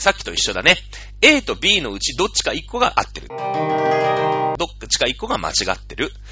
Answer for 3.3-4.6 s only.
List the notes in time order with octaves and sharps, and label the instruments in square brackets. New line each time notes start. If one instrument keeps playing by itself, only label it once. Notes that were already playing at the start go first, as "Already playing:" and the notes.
Already playing: [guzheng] C3 A#4
G3
D#3
C3
G4
C3
G#4
G3 A#4
D#3 C5
C3